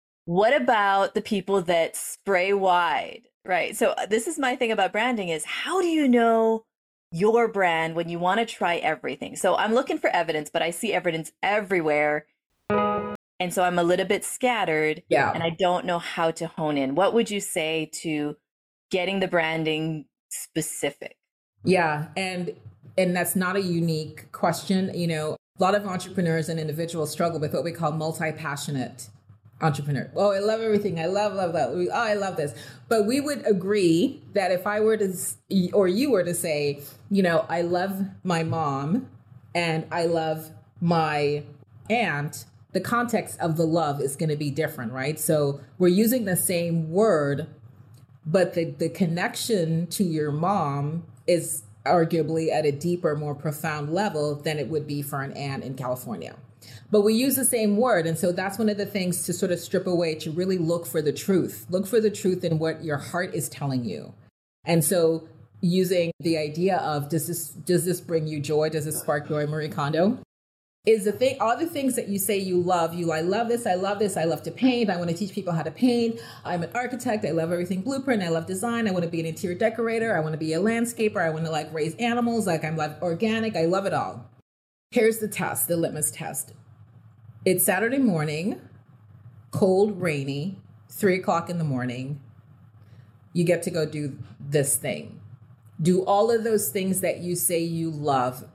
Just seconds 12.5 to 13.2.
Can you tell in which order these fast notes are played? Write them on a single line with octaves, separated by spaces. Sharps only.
G#3 B4 G#4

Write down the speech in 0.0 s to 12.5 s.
What about the people that spray wide, right? So this is my thing about branding is how do you know your brand when you want to try everything. So I'm looking for evidence, but I see evidence everywhere.